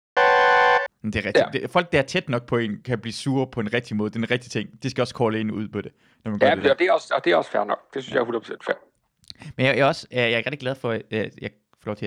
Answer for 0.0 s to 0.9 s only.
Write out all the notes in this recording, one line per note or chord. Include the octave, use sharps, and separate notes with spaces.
B4 C#5 F#5 G5 A5 C6